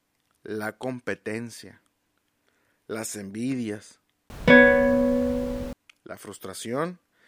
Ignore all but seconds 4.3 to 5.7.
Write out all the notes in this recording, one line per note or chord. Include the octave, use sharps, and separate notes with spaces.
B3 C#5